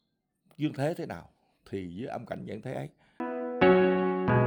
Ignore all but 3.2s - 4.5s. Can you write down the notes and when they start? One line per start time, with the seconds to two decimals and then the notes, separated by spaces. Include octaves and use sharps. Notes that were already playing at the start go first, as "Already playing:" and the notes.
Already playing: B3 E4 B4 E5
3.61 F#3 C#4 F#4 C#5
4.28 B2 G#3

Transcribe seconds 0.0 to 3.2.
dương thế thế nào thì dưới âm cảnh vẫn thế ấy.